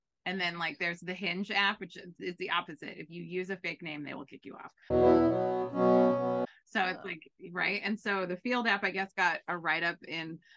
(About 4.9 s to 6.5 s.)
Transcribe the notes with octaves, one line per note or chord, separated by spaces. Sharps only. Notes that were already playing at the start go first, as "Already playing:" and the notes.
Already playing: E2 B2 F#3
B3 E4
B2 F#3 B3
B2 F#3 B3 C#4
B2 F#3 B3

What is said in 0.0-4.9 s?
And then like there's the Hinge app, which is the opposite. If you use a fake name, they will kick you off.